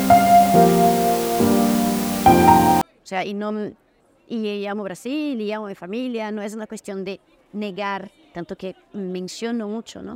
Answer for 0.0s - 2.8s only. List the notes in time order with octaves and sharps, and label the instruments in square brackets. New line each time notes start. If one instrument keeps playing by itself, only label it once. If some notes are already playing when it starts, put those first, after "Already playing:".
Already playing: [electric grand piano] G3 C4 G4 [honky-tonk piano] F5
[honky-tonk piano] F5
[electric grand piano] F3 A#3 G4 A#4
G2 G3 A#3 G4
[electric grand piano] F2 C3 F3 A#3 D#4 [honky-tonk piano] G5
[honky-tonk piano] A#5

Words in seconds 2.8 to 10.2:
O sea, y no y amo Brasil y amo mi familia, no es una cuestión de negar, tanto que menciono mucho, ¿no?